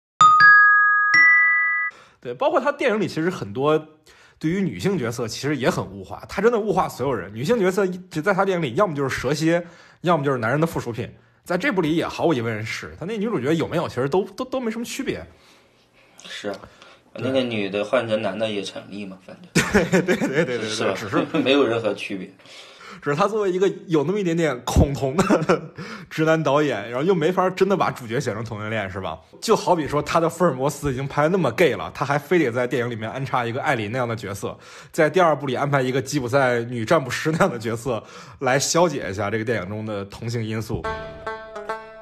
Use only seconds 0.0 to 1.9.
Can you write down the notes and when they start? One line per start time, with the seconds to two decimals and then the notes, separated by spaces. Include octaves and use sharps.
0.21 D#6
0.40 G#6
1.14 B6